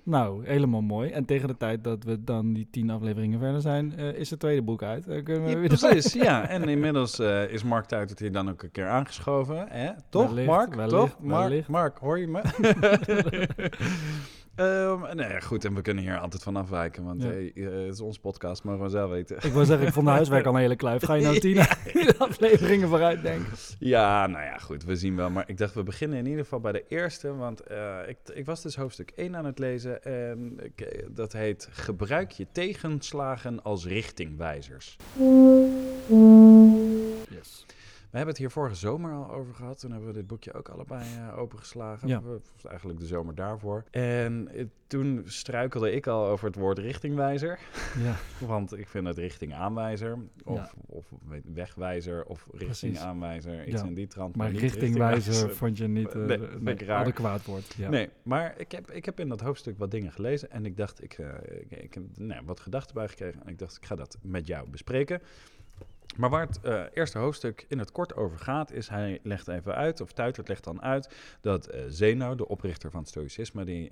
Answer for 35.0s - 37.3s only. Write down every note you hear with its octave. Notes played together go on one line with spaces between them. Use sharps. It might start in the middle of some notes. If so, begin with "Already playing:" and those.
C4
A3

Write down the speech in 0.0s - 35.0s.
Nou, helemaal mooi. En tegen de tijd dat we dan die tien afleveringen verder zijn, eh, is het tweede boek uit. Dan kunnen we Ja, weer precies, ja. En inmiddels eh, is Mark Tuitert hier dan ook een keer aangeschoven. Hè? Toch, Wellicht, Mark? wellicht, Toch? Mark. Mark, hoor je me? Ehm, nee, goed, en we kunnen hier altijd van afwijken, want Ja. hey, eh, het is ons podcast, mogen we zelf weten. Ik wil zeggen, ik vond de huiswerk al een hele kluif. Ga je nou tien afleveringen vooruit denken? Ja, nou ja, goed, we zien wel. Maar ik dacht, we beginnen in ieder geval bij de eerste. Want eh, ik, ik was dus hoofdstuk 1 aan het lezen. En ik, eh, dat heet Gebruik je tegenslagen als richtingwijzers.